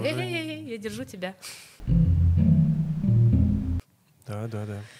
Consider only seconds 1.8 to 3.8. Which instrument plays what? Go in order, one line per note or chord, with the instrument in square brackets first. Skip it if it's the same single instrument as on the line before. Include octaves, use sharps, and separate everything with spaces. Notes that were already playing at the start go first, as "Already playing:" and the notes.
[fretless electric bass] G#1 C3 E3
F2
D#3 E3 F#3 A3
A#2 G3
E1 E2 G#3 C4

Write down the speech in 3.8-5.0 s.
Да, да, да.